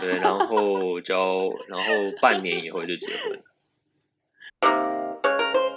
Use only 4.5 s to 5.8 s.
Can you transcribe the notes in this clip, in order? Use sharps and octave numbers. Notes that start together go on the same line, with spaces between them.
C3 D#3 A#3
C#3 G#3 C#5
A#4
C5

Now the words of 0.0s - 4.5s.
对，然后 交，然后半年以后就结婚。